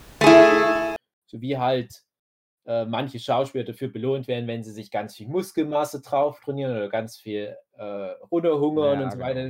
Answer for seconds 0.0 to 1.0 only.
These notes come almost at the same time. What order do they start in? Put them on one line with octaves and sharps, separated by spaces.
A3 G#4 E4